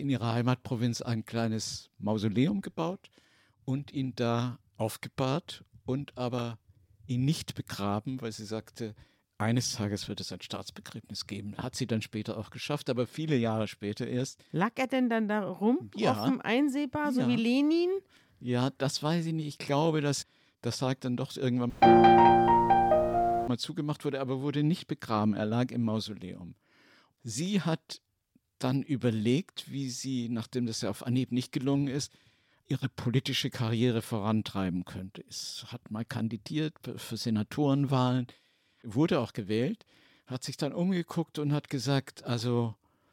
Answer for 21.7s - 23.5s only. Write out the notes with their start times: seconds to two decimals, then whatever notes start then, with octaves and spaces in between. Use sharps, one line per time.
21.82 A#2 F3 G5
22.04 G5
22.18 A#5
22.25 G5
22.48 A#5
22.70 G5
22.91 D#5
23.14 F5